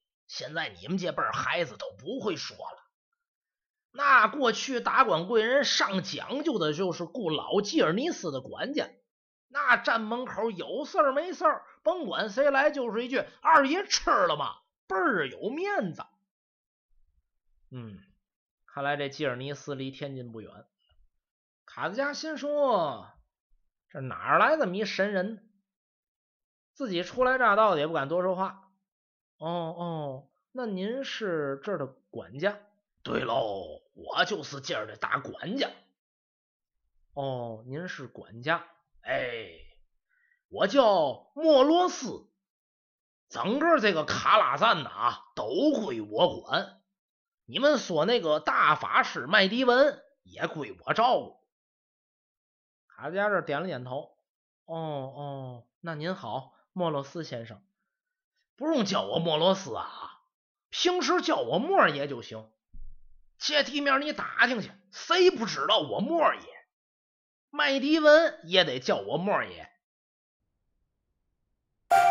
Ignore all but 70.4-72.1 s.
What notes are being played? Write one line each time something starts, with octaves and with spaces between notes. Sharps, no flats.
F5 G5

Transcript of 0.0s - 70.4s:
现在你们这辈孩子都不会说了。那过去达官贵人上讲究的就是雇老吉尔尼斯的管家，那站门口有事儿没事儿，甭管谁来，就是一句“二爷吃了吗”，倍儿有面子。嗯，看来这吉尔尼斯离天津不远。卡子加心说：“这哪来这么一神人？自己初来乍到的，也不敢多说话。”哦哦，那您是这儿的管家？对喽，我就是今儿的大管家。哦，您是管家？哎，我叫莫罗斯。整个这个卡拉赞呐，都归我管。你们说那个大法师麦迪文也归我照顾。卡加这点了点头。哦哦，那您好，莫罗斯先生。不用叫我莫罗斯啊，平时叫我莫爷就行。这地面你打听去，谁不知道我莫爷？麦迪文也得叫我莫爷。